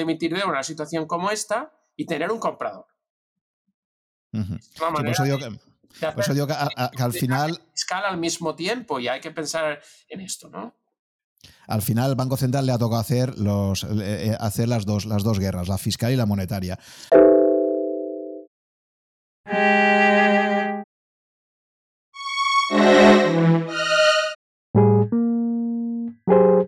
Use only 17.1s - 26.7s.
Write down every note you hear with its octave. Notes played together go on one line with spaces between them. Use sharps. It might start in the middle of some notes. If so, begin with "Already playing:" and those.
D#4 G4 A4 B4 C5 E5
G#3 G4
C#6
G#3 D4 F#4 C5 E5 A#6
E3
D#5 F6 F#6
A2 G3 G#4
A#3
F#3 G4 G#4 C5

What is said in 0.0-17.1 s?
emitir deuda en una situación como esta y tener un comprador. por eso digo que, al final... Escala al mismo tiempo y hay que pensar en esto, ¿no? Al final, el Banco Central le ha tocado hacer, los, eh, eh, hacer las, dos, las dos guerras, la fiscal y la monetaria.